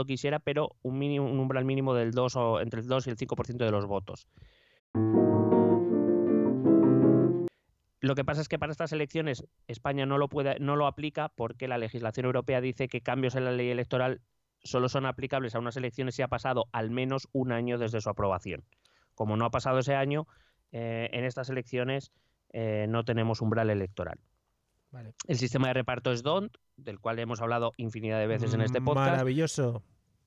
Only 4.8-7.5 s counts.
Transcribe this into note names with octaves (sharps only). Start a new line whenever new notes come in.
A2
F#3 A#3 D#4
A2
F#3 A#3 D#4
F3
A3 D4
F3
A3 D4
C3
E3 G#3 C#4 E4
C3
E3 G#3 C#4 E4
F3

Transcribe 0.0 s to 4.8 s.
quisiera, pero un, mínimo, un umbral mínimo del 2 o entre el 2 y el 5% de los votos.